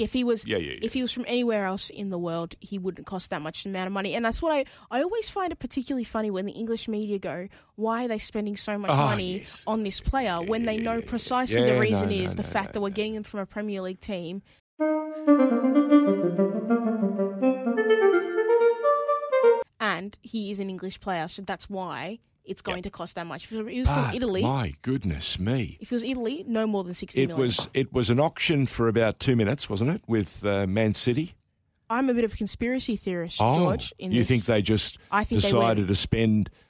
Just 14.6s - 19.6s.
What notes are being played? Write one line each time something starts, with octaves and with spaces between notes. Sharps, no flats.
D#4
D4
C4
A#3
C4
D4
D4
G3
F3
G3
A3
A#3
A3
G3
G3
C4
A#3
A4
A4
G4
F4
A4
A#4
A#4
D5
D5
C5
A#4